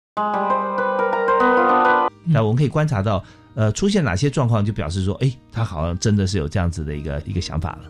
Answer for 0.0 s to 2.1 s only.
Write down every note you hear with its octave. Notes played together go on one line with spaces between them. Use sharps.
G#3
G3
C5
B4
A#4
A#5
C5
B3
F4
D4
B4